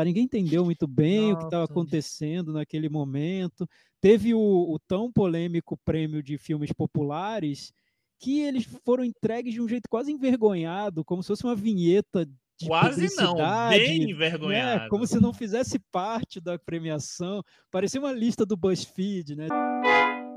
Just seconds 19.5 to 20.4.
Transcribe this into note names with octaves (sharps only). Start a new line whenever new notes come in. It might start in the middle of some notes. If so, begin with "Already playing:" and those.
Already playing: B3 D4
F4 G#4 B4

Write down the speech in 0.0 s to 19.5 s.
Ninguém entendeu muito bem Nossa. o que estava acontecendo naquele momento. Teve o, o tão polêmico prêmio de filmes populares que eles foram entregues de um jeito quase envergonhado, como se fosse uma vinheta Quase não, bem envergonhado. Né? Como se não fizesse parte da premiação. Parecia uma lista do BuzzFeed, né?